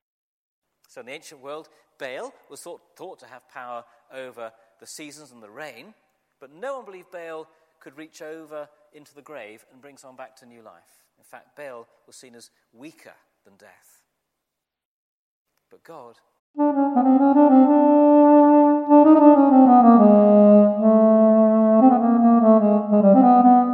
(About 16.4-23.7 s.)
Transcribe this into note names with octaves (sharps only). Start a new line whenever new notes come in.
D4
C#4
B3
C4
C#4
D4
C4
D4
D4
D#4
D#4
D4
C#4
C4
B3
A#3
G#3
A3
C4
B3
A#3
A#3
A3
G#3
G#3
G3
C4
B3
B3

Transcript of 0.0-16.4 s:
So, in the ancient world, Baal was thought, thought to have power over the seasons and the rain, but no one believed Baal could reach over into the grave and bring someone back to new life. In fact, Baal was seen as weaker than death. But God